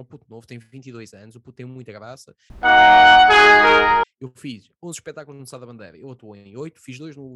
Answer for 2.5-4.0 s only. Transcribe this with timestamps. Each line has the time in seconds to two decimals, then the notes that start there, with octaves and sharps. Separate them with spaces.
2.62 A#3 D#4 F#4 F#5
3.29 G#3 D#4 F#4 G#4
3.62 A#4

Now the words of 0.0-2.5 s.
É um puto novo, tem 22 anos, o puto tem muita graça.